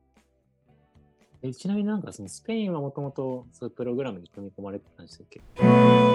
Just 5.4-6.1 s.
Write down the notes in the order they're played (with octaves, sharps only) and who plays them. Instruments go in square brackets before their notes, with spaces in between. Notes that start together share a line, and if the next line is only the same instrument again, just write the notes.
[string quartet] B2 F#3 A3 B4